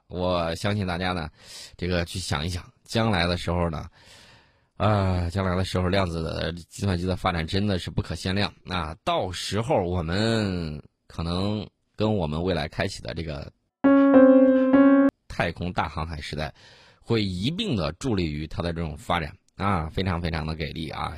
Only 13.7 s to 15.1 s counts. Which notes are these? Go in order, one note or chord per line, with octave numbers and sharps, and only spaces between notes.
C#4
C4
C#4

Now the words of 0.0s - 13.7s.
我相信大家呢，这个去想一想，将来的时候呢，啊，将来的时候量子的计算机的发展真的是不可限量。那到时候我们可能跟我们未来开启的这个